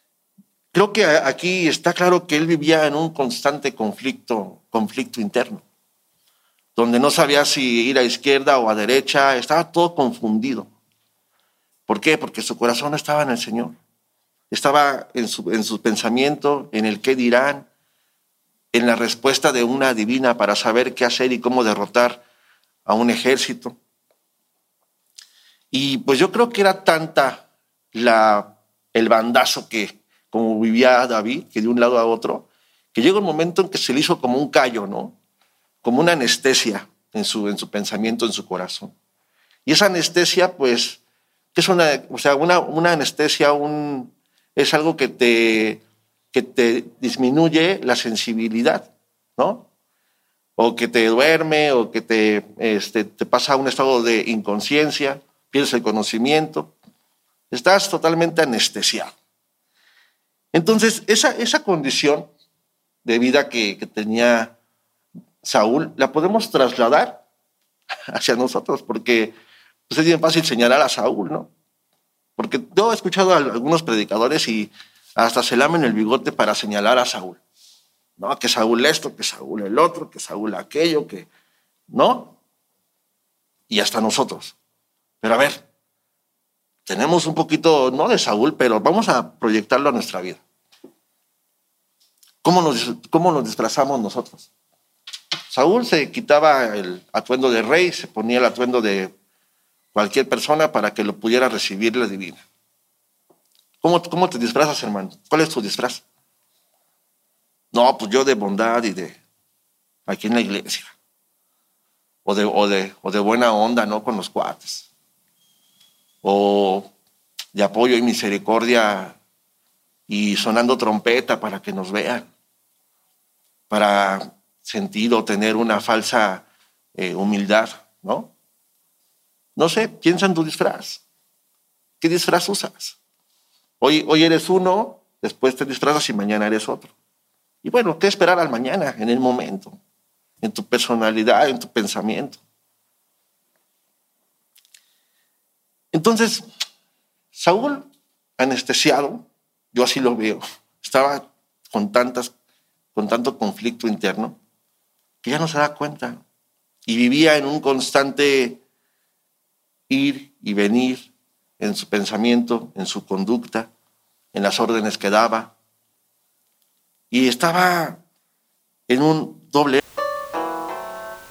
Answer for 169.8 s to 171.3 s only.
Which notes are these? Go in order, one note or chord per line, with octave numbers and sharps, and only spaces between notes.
C#5 D5
E3 F#3 A#3 F#4
F#3 A3 C4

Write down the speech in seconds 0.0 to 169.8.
Creo que aquí está claro que él vivía en un constante conflicto, conflicto interno, donde no sabía si ir a izquierda o a derecha, estaba todo confundido. ¿Por qué? Porque su corazón estaba en el Señor, estaba en su, en su pensamiento, en el qué dirán, en la respuesta de una divina para saber qué hacer y cómo derrotar a un ejército. Y pues yo creo que era tanta la, el bandazo que, como vivía David, que de un lado a otro, que llega un momento en que se le hizo como un callo, ¿no? Como una anestesia en su, en su pensamiento, en su corazón. Y esa anestesia, pues, que es una, o sea, una, una anestesia un, es algo que te, que te disminuye la sensibilidad, ¿no? O que te duerme, o que te, este, te pasa a un estado de inconsciencia, pierdes el conocimiento. Estás totalmente anestesiado. Entonces, esa, esa condición de vida que, tenía Saúl, la podemos trasladar hacia nosotros, porque pues, es bien fácil señalar a Saúl, ¿no? Porque yo he escuchado a algunos predicadores y hasta se lamen el bigote para señalar a Saúl. No, que Saúl esto, que Saúl el otro, que Saúl aquello, que... ¿No? Y hasta nosotros. Pero a ver, tenemos un poquito, no de Saúl, pero vamos a proyectarlo a nuestra vida. ¿Cómo nos, cómo nos disfrazamos nosotros? Saúl se quitaba el atuendo de rey, se ponía el atuendo de cualquier persona para que lo pudiera recibir la divina. ¿Cómo, ¿Cómo te disfrazas, hermano? ¿Cuál es tu disfraz? No, pues yo de bondad y de aquí en la iglesia. O de, o de, o de buena onda, ¿no? Con los cuates. O de apoyo y misericordia y sonando trompeta para que nos vean. Para sentir o tener una falsa eh, humildad, ¿no? No sé, piensa en tu disfraz. ¿Qué disfraz usas? Hoy, hoy eres uno, después te disfrazas y mañana eres otro. Y bueno, ¿qué esperar al mañana, en el momento? En tu personalidad, en tu pensamiento. Entonces, Saúl, anestesiado, yo así lo veo, estaba con, tantas, con tanto conflicto interno que ya no se da cuenta y vivía en un constante ir y venir en su pensamiento, en su conducta, en las órdenes que daba. Y estaba en un doble